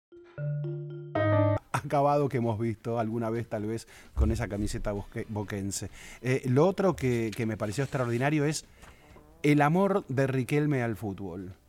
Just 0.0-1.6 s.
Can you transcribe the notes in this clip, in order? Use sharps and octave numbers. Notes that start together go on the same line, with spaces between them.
F4
D3
F4
F4
G#2 D#4
D4